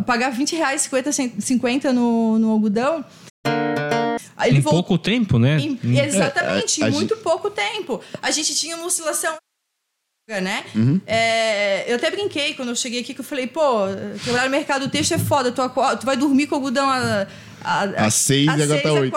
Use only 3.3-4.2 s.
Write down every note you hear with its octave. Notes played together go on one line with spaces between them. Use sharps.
D3 A#3
D3
A#3